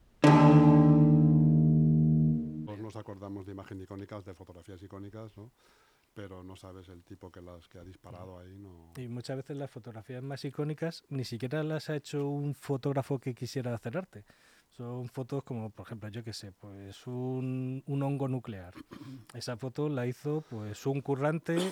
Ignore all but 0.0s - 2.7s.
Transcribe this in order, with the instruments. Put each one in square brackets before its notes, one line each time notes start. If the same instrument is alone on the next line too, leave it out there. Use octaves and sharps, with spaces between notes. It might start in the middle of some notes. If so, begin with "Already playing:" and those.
[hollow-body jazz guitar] D#2 D3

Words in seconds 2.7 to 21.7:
Todos nos acordamos de imágenes icónicas, de fotografías icónicas, ¿no? pero no sabes el tipo que las que ha disparado ahí. No... Y muchas veces las fotografías más icónicas ni siquiera las ha hecho un fotógrafo que quisiera hacer arte. Son fotos como, por ejemplo, yo qué sé, pues un, un, hongo nuclear. Esa foto la hizo pues un currante